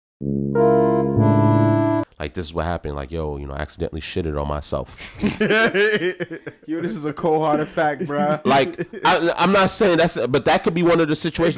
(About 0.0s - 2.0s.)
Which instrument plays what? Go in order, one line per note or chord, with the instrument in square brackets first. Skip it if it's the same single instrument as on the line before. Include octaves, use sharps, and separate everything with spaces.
[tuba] C#2
[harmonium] E4 F4 [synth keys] A#4
[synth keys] A2 [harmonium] D4 E4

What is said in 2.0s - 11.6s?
Like this is what happened. Like, yo, you know, I accidentally shitted on myself. Yo, this is a cold hearted fact, bruh. like I, I'm not saying that's, but that could be one of the situations.